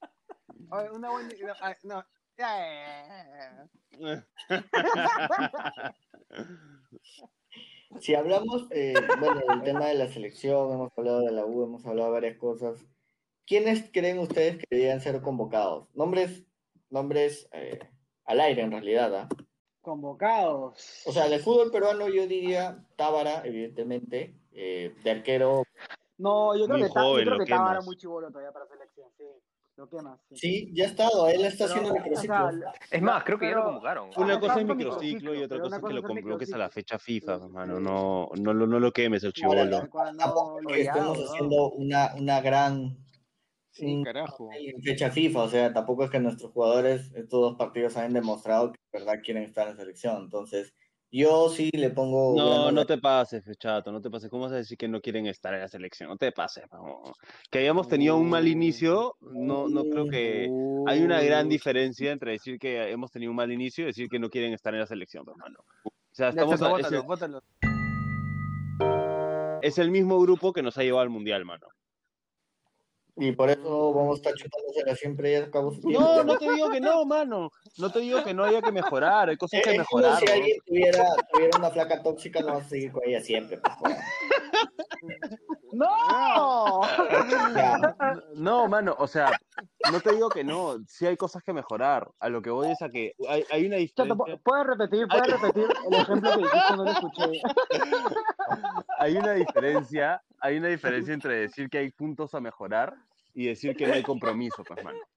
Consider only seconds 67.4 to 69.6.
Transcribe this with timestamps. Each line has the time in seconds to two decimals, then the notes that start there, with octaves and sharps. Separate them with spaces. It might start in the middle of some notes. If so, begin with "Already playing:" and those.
67.62 G1 C3 A3 D#6 B6
68.80 D#3 G4 F5 A#5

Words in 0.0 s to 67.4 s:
Oye, una buena. No, ah, no. Ya, Si hablamos, eh, bueno, del tema de la selección, hemos hablado de la U, hemos hablado de varias cosas. ¿Quiénes creen ustedes que deberían ser convocados? Nombres, nombres eh, al aire en realidad, ¿ah? Convocados. O sea, del fútbol peruano yo diría Tábara, evidentemente, eh, de arquero, No, yo creo Muy que, yo joven, creo lo que Tábara quemas. muy chivolo todavía para selección, sí. Lo quemas, sí. sí, ya ha estado, él está Pero, haciendo o microciclo. sea, Es más, creo que ya lo convocaron. Una cosa es microciclo y otra cosa es que lo convoques a la fecha FIFA, hermano. sí. No, no, lo- no lo quemes el chivolo. Tampoco ¿no? haciendo una, una gran Sí, un- carajo. en fecha FIFA, o sea, tampoco es que nuestros jugadores, estos dos partidos, hayan demostrado que de verdad quieren estar en selección. Entonces, yo sí le pongo. No, no te pases, chato, no te pases. ¿Cómo vas a decir que no quieren estar en la selección? No te pases. no. Que hayamos tenido un mal inicio, no, no creo que... Hay una gran diferencia entre decir que hemos tenido un mal inicio y decir que no quieren estar en la selección, hermano. O sea, Ya, estamos chato, es, bótalo, el, bótalo.